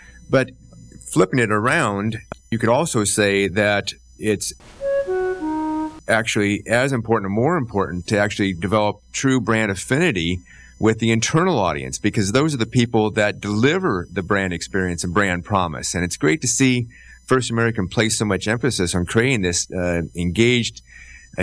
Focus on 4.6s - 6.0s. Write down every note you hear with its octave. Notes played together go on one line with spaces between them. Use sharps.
C#5
F#4
D#4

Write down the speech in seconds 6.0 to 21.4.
actually as important or more important to actually develop true brand affinity with the internal audience because those are the people that deliver the brand experience and brand promise. And it's great to see First American place so much emphasis on creating this uh, engaged uh,